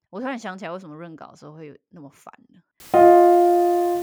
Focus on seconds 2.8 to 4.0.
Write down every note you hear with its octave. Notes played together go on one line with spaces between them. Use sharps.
F4 D#5